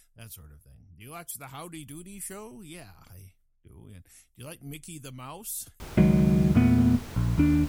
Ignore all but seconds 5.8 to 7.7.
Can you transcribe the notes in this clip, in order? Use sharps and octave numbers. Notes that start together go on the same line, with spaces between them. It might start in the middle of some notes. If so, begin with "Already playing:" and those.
C#2 D#3 F#3 G#3
E2 A#2 A3 B3
A#1
D#2 D4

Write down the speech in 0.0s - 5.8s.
that sort of thing. Do you watch the Howdy Doody show? Yeah, I do. And do you like Mickey the Mouse?